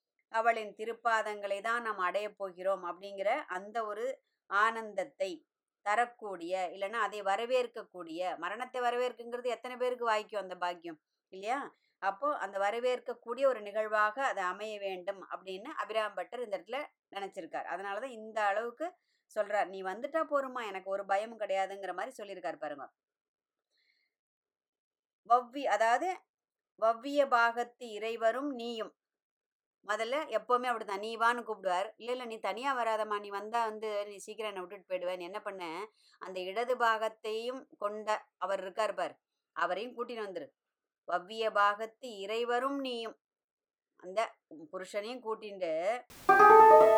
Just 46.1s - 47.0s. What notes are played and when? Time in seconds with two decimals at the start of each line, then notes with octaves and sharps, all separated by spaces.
46.29 G4
46.39 G#4
46.49 A4
46.59 A4
46.70 D#5
46.80 E5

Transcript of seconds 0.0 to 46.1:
அவளின் திருப்பாதங்களை தான் நாம் அடையப் போகிறோம் அப்படிங்கிற அந்த ஒரு ஆனந்தத்தை தரக்கூடிய இல்லைன்னா அதை வரவேற்கக்கூடிய மரணத்தை வரவேற்குங்கிறது எத்தனை பேருக்கு வாய்க்கும் அந்த பாக்கியம் இல்லையா? அப்போ அந்த வரவேற்கக்கூடிய ஒரு நிகழ்வாக அது அமைய வேண்டும் அப்படின்னு அபிராம்பட்டர் இந்த இடத்துல நினைச்சிருக்கார். அதனாலதான் இந்த அளவுக்கு சொல்றார். நீ வந்துட்டா போருமா எனக்கு ஒரு பயமும் கிடையாதுங்கிற மாதிரி சொல்லியிருக்காரு பாருங்க. வவ்வி அதாவது வவ்விய பாகத்து இறைவரும் நீயும் முதல்ல எப்போவுமே அப்படிதான் நீ வான்னு கூப்பிடுவார். இல்லை இல்லை நீ தனியாக வராதம்மா. நீ வந்தால் வந்து நீ சீக்கிரம் என்னை விட்டுட்டு போயிடுவேன் என்ன பண்ண? அந்த இடது பாகத்தையும் கொண்ட அவர் இருக்கார் பார். அவரையும் கூட்டின்னு வந்துரு. வவ்விய பாகத்து இறைவரும் நீயும். அந்த புருஷனையும் கூட்டிட்டு